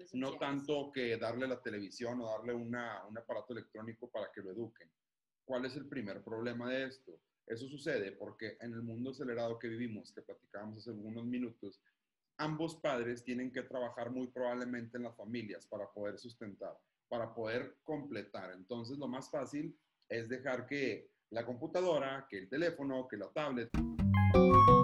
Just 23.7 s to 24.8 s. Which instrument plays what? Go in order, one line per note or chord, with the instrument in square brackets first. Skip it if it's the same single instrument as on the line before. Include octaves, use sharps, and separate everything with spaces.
[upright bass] A#3 E4
G2 G3
[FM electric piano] G#5 C6
[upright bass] F#3 E4 [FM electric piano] C4 F#4 D6
[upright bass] G#2 A3 [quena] C#6
[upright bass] C#3 F#3 [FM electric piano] B3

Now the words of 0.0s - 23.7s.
No tanto que darle la televisión o darle una, un aparato electrónico para que lo eduquen. ¿Cuál es el primer problema de esto? Eso sucede porque en el mundo acelerado que vivimos, que platicábamos hace algunos minutos, ambos padres tienen que trabajar muy probablemente en las familias para poder sustentar, para poder completar. Entonces, lo más fácil es dejar que la computadora, que el teléfono, que la tablet,